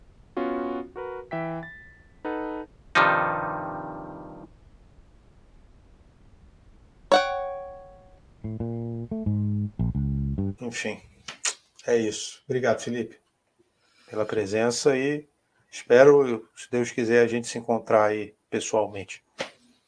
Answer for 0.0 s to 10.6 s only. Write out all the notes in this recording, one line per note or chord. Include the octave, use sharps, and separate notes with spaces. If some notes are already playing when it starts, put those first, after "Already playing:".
B3 C#4 F4 F#4
F#4 A#4 B4
E3 E5 G5 B6
A6
D#4 A4 B4 F#5 A5
G2 C3 D#3 F3 G3 D#4
C#5 F#5 G5
A2
A#2
A3
G#2
A#1
C#2
G2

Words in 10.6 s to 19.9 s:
Enfim, é isso. Obrigado, Felipe, pela presença e espero, se Deus quiser, a gente se encontrar aí pessoalmente.